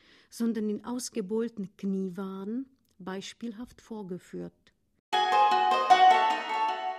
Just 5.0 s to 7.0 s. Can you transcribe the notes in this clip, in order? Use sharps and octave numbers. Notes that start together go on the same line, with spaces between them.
F#4 G#4 G#5
C5 D#5
F#4
C5 D#5
D#4 F#4 F#5
A4 C#5 E5
D#4 E5
A4 C#5
F#4